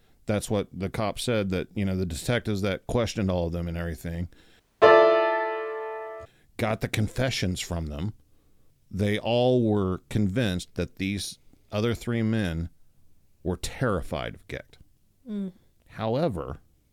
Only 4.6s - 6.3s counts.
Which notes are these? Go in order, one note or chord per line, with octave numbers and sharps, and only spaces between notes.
E4 F4 A4 D5